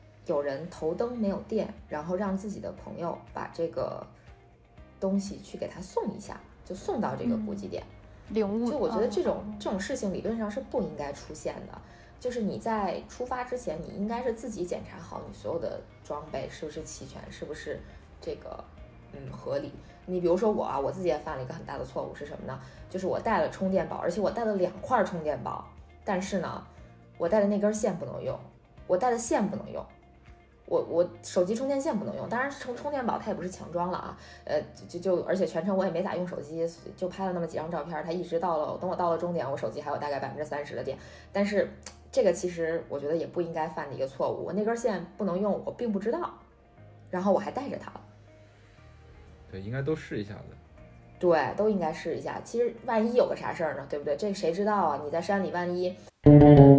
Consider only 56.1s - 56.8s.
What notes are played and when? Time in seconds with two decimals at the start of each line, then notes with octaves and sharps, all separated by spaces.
56.26 D3
56.41 D3
56.57 C#3